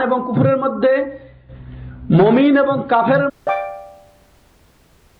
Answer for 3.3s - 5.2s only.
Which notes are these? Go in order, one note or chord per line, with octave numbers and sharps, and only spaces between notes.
D5 F5 G5 D6